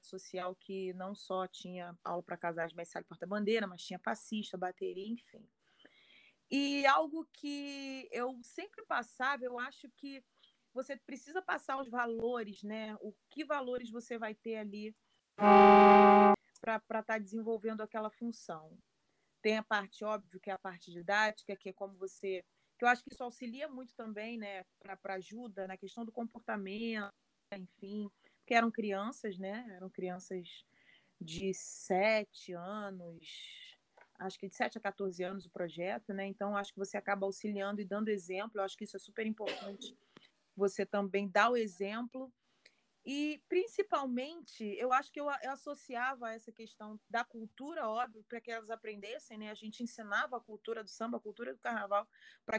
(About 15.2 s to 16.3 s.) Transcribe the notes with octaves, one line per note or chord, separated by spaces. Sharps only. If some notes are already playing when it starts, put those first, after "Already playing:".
G#3 G4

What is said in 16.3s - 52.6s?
para estar tá desenvolvendo aquela função. Tem a parte, óbvio, que é a parte didática, que é como você. que eu acho que isso auxilia muito também, né, para ajuda na questão do comportamento, enfim, porque eram crianças, né? Eram crianças de 7 anos, acho que de 7 a 14 anos o projeto, né? Então acho que você acaba auxiliando e dando exemplo. Eu acho que isso é super importante. Você também dá o exemplo. E principalmente, eu acho que eu, eu associava essa questão da cultura, óbvio, para que elas aprendessem, né? A gente ensinava a cultura do samba, a cultura do carnaval, para